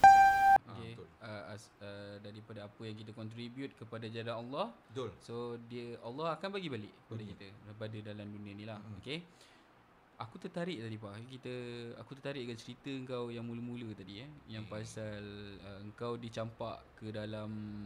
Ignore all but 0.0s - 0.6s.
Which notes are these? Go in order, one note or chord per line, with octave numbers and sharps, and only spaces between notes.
G5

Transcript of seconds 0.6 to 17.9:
Ah, Okay. betul. uh, as, uh, daripada apa yang kita contribute kepada jalan Allah. Betul. So dia Allah akan bagi balik kepada Bagi. kita daripada dalam dunia ni lah. Mm-mm. Okay. Aku tertarik tadi pak. Kita aku tertarik dengan cerita kau yang mula-mula tadi eh, yang Okay. pasal uh, engkau dicampak ke dalam